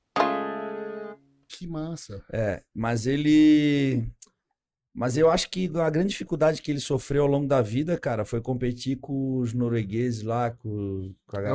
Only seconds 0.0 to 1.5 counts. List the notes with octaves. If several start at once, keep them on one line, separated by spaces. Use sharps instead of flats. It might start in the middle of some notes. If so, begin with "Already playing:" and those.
C#3 G#3 A3 F4